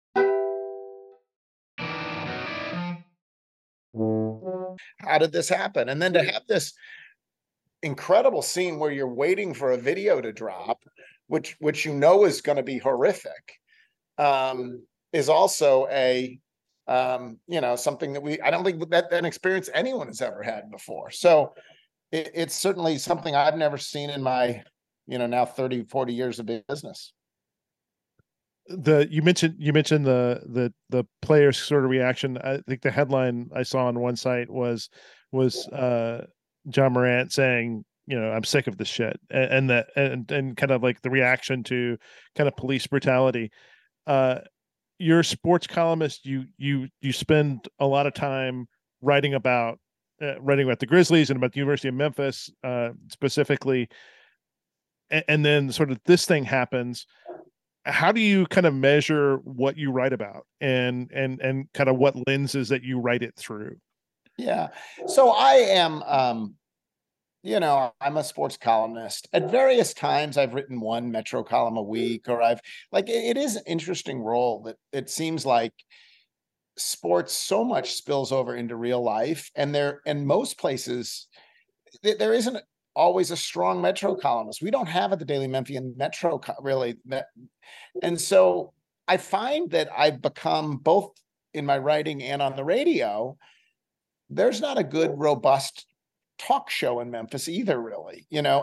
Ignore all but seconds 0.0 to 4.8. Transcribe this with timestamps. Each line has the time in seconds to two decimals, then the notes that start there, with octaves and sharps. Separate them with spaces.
0.16 G4 B4 E5 G5
1.79 D#3 E3 D4
2.26 F#3 B3 C#4 D#4 F#4
2.46 D#4 E4 D5
2.73 F3
3.96 A2
4.43 F#3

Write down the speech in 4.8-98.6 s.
How did this happen? And then to have this incredible scene where you're waiting for a video to drop, which which you know is going to be horrific, um, is also a um, you know something that we I don't think that that experience anyone has ever had before. So it, it's certainly something I've never seen in my you know now 30 40 years of business the you mentioned you mentioned the the the players sort of reaction i think the headline i saw on one site was was uh ja morant saying you know, I'm sick of this shit, and, and that and and kind of like the reaction to kind of police brutality. Uh, you're a sports columnist. You you you spend a lot of time writing about uh, writing about the Grizzlies and about the University of Memphis uh, specifically, and, and then sort of this thing happens. How do you kind of measure what you write about, and and and kind of what lenses that you write it through? Yeah, so I am. Um, you know, I'm a sports columnist. At various times, I've written one Metro column a week, or I've like it, it is an interesting role that it seems like sports so much spills over into real life and there and most places there isn't always a strong metro columnist. We don't have at the daily memphian metro really and so i find that i've become both in my writing and on the radio there's not a good robust talk show in memphis either really you know?